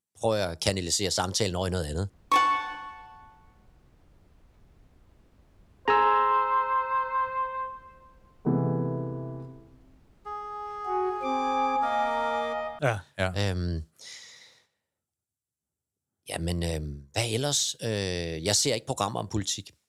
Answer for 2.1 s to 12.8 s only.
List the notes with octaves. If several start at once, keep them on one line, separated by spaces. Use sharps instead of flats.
F#5 A5 C#6
G#4 C5 A#5 E6
C3 E3 G#3 A3 B3
G#4
F#4 G#5
C4 D6
A#3 A#4 D#5 D6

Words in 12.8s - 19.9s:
Ja. Ja. Øhm, jamen, øhm, hvad ellers? Øh, jeg ser ikke programmer om politik